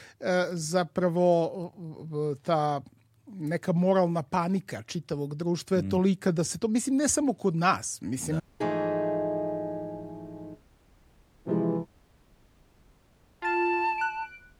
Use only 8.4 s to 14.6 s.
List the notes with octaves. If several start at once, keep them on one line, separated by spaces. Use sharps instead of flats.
G#2 E3 F3 A3 D#4 G#4
C3 E3 F3 G#3
F4 A5 A6
F#6 D7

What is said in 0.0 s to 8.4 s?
zapravo ta neka moralna panika čitavog društva je mm. tolika da se to, mislim, ne samo kod nas, mislim, da.